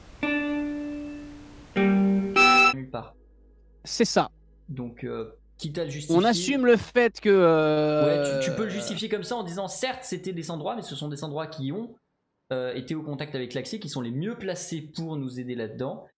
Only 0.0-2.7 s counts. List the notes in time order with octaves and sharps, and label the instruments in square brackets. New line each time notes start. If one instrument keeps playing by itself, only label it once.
[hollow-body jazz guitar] D4
G3 A#3
[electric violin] B3 E6 [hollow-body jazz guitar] G4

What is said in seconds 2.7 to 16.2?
nulle part. C'est ça. Donc, euh, quitte à le justifier. On assume le fait que. euh, Ouais, tu, tu peux le justifier comme ça en disant certes, c'était des sans-droits, mais ce sont des sans-droits qui ont euh, été au contact avec l'AXI, qui sont les mieux placés pour nous aider là-dedans.